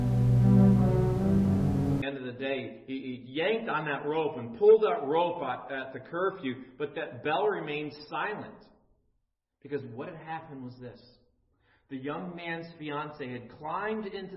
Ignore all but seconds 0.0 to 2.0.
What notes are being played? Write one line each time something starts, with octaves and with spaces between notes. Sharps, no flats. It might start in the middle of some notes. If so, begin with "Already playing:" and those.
Already playing: B1 B2 G3 B3
G3 B3
D3 F#3
G1 F#2 C#3 E3 G3
D3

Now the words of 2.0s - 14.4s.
end of the day, he, he, yanked on that rope and pulled that rope at, at the curfew, but that bell remained silent. Because what had happened was this. The young man's fiance had climbed into